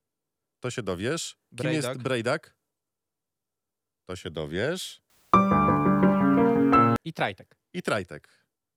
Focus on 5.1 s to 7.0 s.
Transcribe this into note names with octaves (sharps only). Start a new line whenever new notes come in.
G3 D6
D2
D2
G3
G3
C#3
A#3
C#3
A#2 E6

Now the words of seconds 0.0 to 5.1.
To się dowiesz. Kim Brejdak. jest brejdak? To się dowiesz.